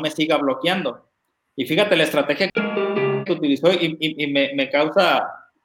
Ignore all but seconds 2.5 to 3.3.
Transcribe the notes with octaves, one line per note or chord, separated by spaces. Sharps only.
G#3 A#4
G4
C#3 G4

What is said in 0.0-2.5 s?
me siga bloqueando. Y fíjate la estrategia